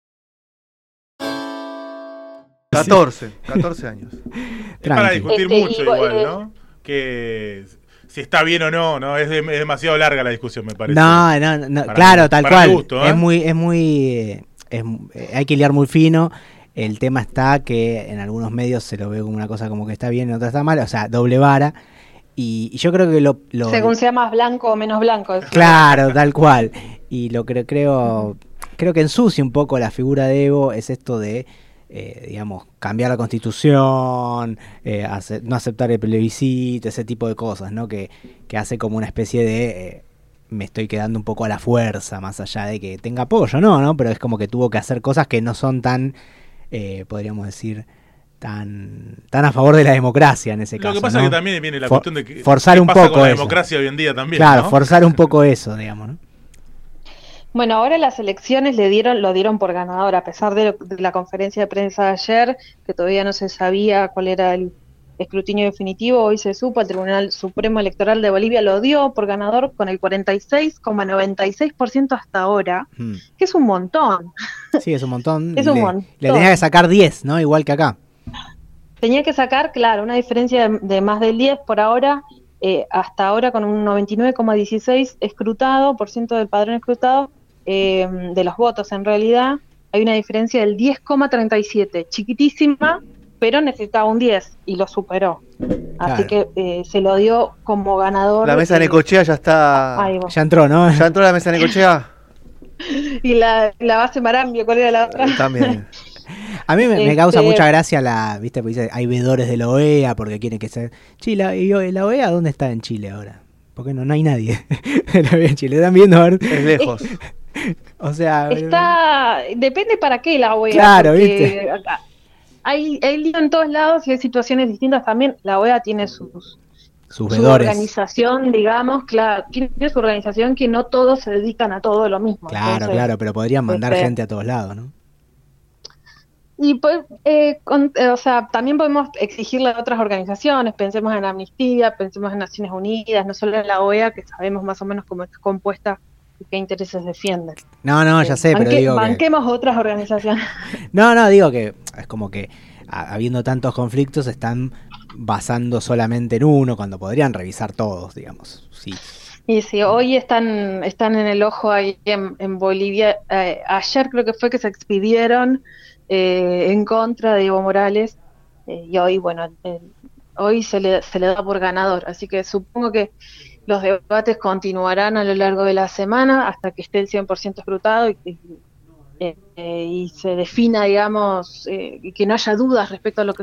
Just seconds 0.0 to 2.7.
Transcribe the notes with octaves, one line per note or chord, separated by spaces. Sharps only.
C#4 E4 G4 A4 C5